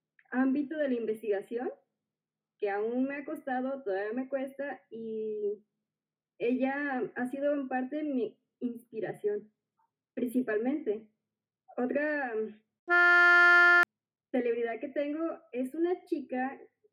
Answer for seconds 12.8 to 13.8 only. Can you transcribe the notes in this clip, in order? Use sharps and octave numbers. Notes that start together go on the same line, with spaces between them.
F4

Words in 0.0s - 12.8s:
ámbito de la investigación, que aún me ha costado, todavía me cuesta, y ella ha sido en parte mi inspiración, principalmente. Otra